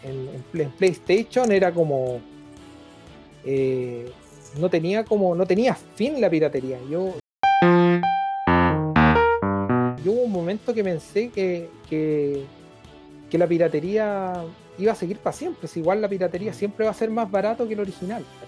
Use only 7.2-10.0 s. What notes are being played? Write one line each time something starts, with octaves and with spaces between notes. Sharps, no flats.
G5
F3
G5
F2
D#3
D#2
A#4
G2
B2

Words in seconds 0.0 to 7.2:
en, PlayStation era como eh, no tenía como no tenía fin la piratería. Yo,